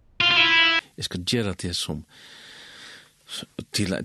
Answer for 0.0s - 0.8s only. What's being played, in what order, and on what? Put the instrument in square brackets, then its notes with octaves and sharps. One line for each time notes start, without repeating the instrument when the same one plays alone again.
[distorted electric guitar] F4
F4
E4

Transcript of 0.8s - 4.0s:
jeg skal gjøre det som, til